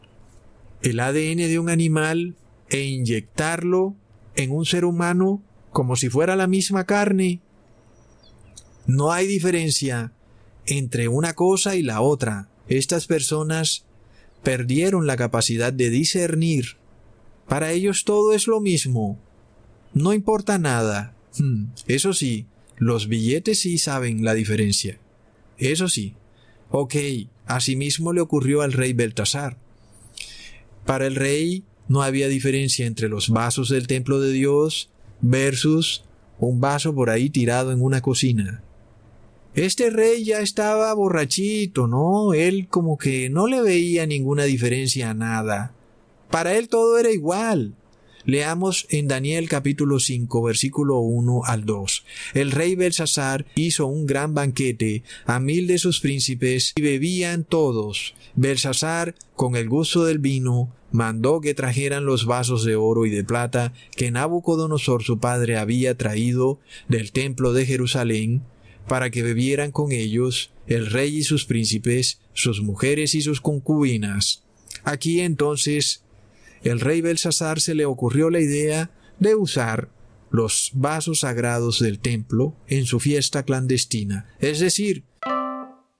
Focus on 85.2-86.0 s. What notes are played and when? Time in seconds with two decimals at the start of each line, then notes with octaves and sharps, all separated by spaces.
85.23 E5
85.26 C4
85.29 D5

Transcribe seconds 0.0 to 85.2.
el ADN de un animal e inyectarlo en un ser humano como si fuera la misma carne. No hay diferencia entre una cosa y la otra. Estas personas perdieron la capacidad de discernir. Para ellos todo es lo mismo. No importa nada. Hmm, eso sí, los billetes sí saben la diferencia. Eso sí. Ok, asimismo le ocurrió al rey Beltasar. Para el rey no había diferencia entre los vasos del templo de Dios versus un vaso por ahí tirado en una cocina. Este rey ya estaba borrachito, ¿no? Él como que no le veía ninguna diferencia a nada. Para él todo era igual. Leamos en Daniel capítulo 5 versículo 1 al 2. El rey Belsasar hizo un gran banquete a mil de sus príncipes y bebían todos. Belsasar, con el gusto del vino, mandó que trajeran los vasos de oro y de plata que Nabucodonosor su padre había traído del templo de Jerusalén, para que bebieran con ellos el rey y sus príncipes, sus mujeres y sus concubinas. Aquí entonces el rey Belsasar se le ocurrió la idea de usar los vasos sagrados del templo en su fiesta clandestina, es decir,